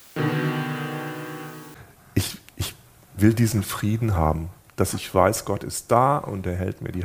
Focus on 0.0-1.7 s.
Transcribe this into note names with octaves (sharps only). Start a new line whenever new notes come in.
B2 D3 D#3